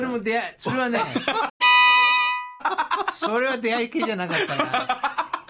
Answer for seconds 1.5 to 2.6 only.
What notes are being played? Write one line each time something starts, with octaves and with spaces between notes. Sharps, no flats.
B5 D#6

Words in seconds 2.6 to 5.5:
それは出会い系じゃなかったな。